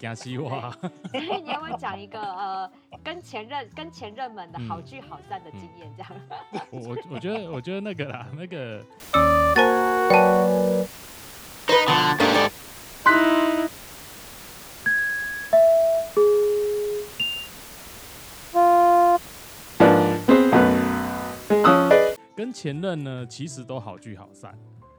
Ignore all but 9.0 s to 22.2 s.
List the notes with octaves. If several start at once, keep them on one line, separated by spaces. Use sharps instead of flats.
D#2 C#4 D5 D#6 E6 C#7
A#3 F#4 A#4 C5 G#5 A5 A6
F#3 B4 D5 G5 A5
D#4 B4 C5
B2 D3 F3
G#2 A3 A#3 D4 G4
A4 D5
D#4 E4 C6 F#6 B6
G#6
E5
G#4
F7
F4
G#2 F3 A#3 D4 B4 D5
B3 C4 G#4 B4 C5
B1 F#2 B2 A3 B4
G#3 G#4
F3 C#4 D#6 E6 F#6
G#4 B4 D5 D#5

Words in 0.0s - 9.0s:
讲。所以你要不要讲一个呃，跟前任跟前任们的好聚好散的经验这样？我我我觉得我觉得那个啦，那个